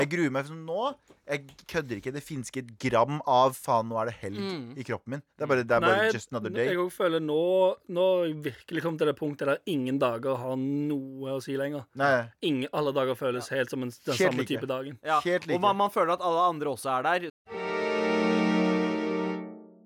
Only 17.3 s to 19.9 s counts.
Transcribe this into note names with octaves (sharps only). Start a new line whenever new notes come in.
F#3 A3 D#4 G4 A4 A#4